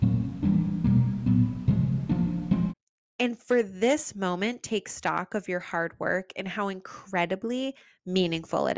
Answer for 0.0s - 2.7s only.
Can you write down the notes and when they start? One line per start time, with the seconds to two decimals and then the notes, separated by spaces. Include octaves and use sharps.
0.02 A#2 F#3 A#3 C#4
0.43 E3 G3 A#3 D4
0.84 B2 G3 A#3
1.26 A#2 F#3 B3
1.68 C3 F3 G#3
2.09 F3 A#3 D4
2.51 F3 G#3 C4